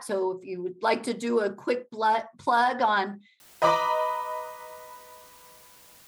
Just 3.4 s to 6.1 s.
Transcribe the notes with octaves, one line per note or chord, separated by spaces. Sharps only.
B4 D#5 A#5 B5 D6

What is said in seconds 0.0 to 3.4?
So if you would like to do a quick plug on